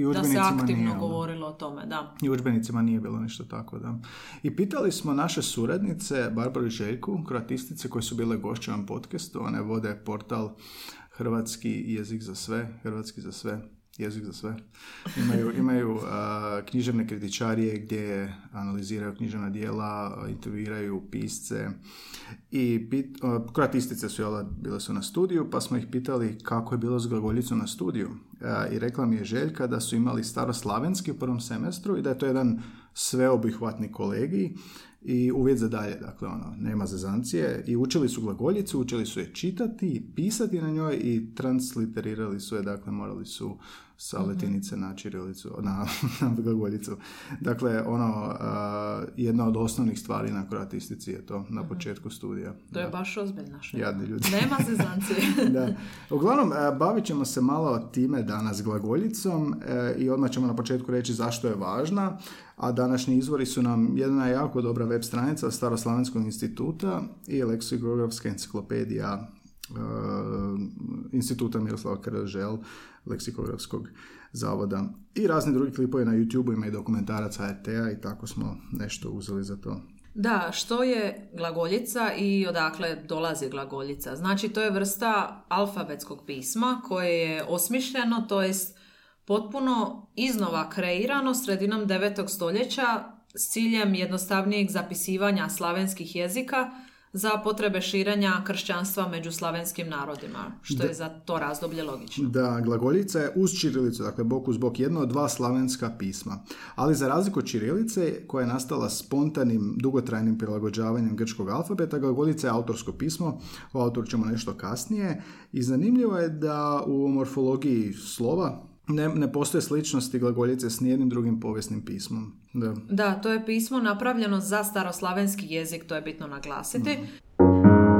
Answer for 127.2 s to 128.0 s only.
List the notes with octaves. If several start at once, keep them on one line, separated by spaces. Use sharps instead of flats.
F#2
G#2